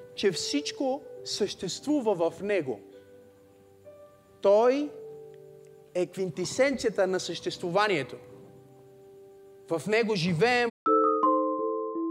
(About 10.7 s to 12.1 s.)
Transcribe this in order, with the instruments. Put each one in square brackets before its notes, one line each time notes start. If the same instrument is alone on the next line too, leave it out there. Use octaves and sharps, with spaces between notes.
[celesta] D#4 A4 C5 E6
D#6
D#4 A4 C5 C6
E4 A4 C5
E4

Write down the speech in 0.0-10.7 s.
че всичко съществува в него. Той е квинтисенцията на съществуванието. В него живеем,